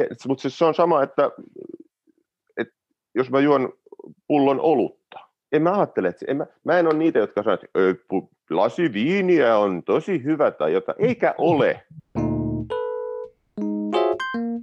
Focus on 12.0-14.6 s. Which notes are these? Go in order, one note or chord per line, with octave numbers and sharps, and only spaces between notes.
D2 A#2 A3 D#4
A4 B4
G#3 D#4
F4 F#4 G#4 C5 C#5 E5
C6 G6
A#3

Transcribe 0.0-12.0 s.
mut siis se on sama, että, että jos mä juon pullon olutta, en mä ajattele, että en mä, mä en ole niitä, jotka sanoo, että lasi viiniä on tosi hyvä tai jotain. Eikä ole.